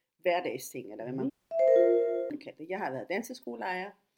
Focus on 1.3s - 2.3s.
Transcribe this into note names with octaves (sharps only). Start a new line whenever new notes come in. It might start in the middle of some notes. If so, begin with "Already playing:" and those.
E5
C5
A#4
F4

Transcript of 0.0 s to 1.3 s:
hverdagsting, eller hvad man Mhm.